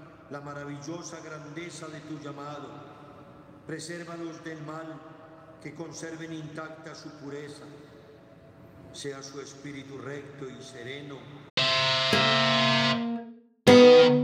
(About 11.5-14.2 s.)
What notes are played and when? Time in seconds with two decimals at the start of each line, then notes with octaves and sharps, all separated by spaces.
11.58 C5 E5
12.13 A#3
13.67 D#3 B3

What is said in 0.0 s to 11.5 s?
la maravillosa grandeza de tu llamado. Presérvalos del mal, que conserven intacta su pureza. Sea su espíritu recto y sereno,